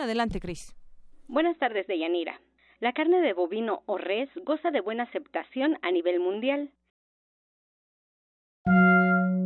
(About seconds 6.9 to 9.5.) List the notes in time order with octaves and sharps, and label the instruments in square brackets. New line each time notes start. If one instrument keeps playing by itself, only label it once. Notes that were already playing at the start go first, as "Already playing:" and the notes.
[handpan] F#3 [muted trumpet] F5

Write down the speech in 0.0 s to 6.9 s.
Adelante, Cris. Buenas tardes, Deyanira. La carne de bovino o res goza de buena aceptación a nivel mundial.